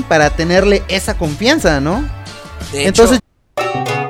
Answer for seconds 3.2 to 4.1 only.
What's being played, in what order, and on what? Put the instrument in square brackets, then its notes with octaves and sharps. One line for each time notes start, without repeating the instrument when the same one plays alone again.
[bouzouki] F#4 G4 [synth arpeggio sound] D5 E6
[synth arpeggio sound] C3
[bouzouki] C#3 B3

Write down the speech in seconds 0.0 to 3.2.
para tenerle esa confianza, ¿no? de hecho, Entonces